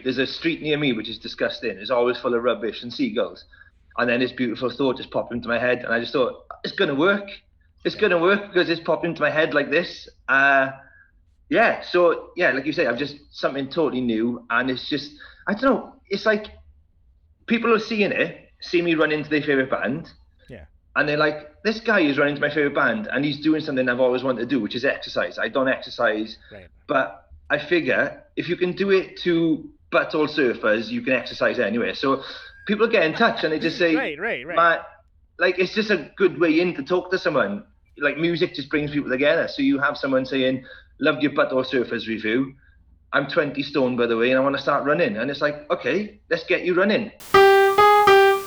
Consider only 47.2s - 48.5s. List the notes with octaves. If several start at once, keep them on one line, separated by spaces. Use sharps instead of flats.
G4
G#4
G4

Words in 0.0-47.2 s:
There's a street near me which is disgusting. It's always full of rubbish and seagulls. And then this beautiful thought just popped into my head and I just thought, it's gonna work. It's gonna work because it's popped into my head like this. Uh yeah, so yeah, like you say, I've just something totally new and it's just I don't know, it's like people are seeing it, see me run into their favourite band, Yeah. and they're like, this guy is running to my favorite band and he's doing something I've always wanted to do, which is exercise. I don't exercise, Right. but I figure if you can do it to butthole surfers, you can exercise anyway. So people get in touch and they just say, Right, right, right. "Man, like it's just a good way in to talk to someone. Like music just brings people together. So you have someone saying, "Loved your butthole surfers review." I'm 20 stone by the way, and I want to start running. And it's like, okay, let's get you running.